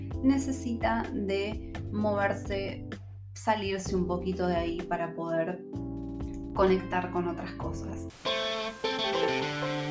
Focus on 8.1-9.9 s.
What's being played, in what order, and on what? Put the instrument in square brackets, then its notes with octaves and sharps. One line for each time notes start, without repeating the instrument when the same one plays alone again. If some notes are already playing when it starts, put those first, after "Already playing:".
[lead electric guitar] A3 [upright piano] C5
[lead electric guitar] C4 [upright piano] A4
[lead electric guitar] A3 [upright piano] G4
[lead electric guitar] E3 [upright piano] C5
[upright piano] A4
[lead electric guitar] C3
D3
[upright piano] C5